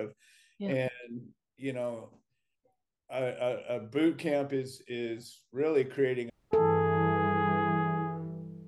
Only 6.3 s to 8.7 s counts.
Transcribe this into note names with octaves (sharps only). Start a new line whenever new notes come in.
G2 E3 G3 G#4 A4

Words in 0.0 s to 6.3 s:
of yeah. and you know a, a, a, boot camp is is really creating